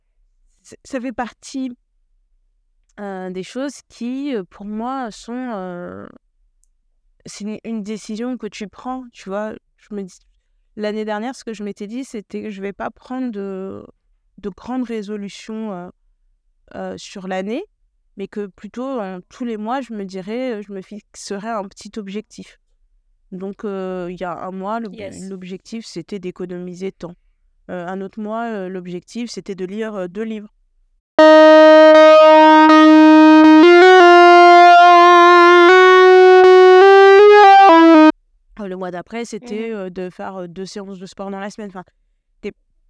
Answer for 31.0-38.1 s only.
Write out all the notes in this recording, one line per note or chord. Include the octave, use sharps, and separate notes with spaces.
D#4
D#4
D#4
D#4
F4
F#4
F4
F#4
F#4
G4
G#4
G4
E4
D#4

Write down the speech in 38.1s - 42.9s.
le mois d'après, c'était mmh de faire deux séances de sport dans la semaine. Enfin, des